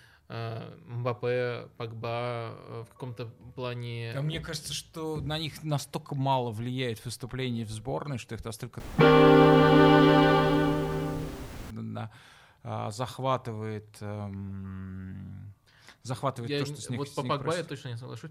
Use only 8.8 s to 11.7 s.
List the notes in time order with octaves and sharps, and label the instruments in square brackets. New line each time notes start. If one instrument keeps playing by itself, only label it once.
[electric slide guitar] D#3 A#4 [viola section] C4 D4 G4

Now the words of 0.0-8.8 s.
э, Мбаппе, Погба э, в каком-то плане... Да, мне кажется, что на них настолько мало влияет выступление в сборной, что их настолько